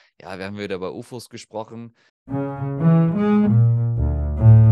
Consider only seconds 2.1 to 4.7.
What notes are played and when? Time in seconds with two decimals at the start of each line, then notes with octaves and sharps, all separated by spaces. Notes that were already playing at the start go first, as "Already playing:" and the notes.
2.31 C#3
2.81 E3
3.18 G#3
3.51 A#2
3.98 D2
4.38 A2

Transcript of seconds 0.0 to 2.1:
ja, wir haben wieder über UFOs gesprochen